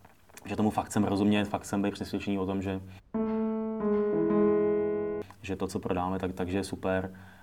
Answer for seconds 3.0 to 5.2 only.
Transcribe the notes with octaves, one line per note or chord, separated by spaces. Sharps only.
A3
G#3
E3
G#3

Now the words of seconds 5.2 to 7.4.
že to, co prodáme, tak, takže je super